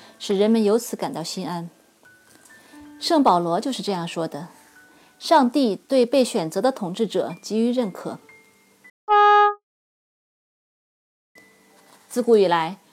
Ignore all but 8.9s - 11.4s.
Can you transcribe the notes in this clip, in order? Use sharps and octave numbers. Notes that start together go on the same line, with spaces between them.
G#4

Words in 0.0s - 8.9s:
使人们由此感到心安。圣保罗就是这样说的：上帝对被选择的统治者给予认可。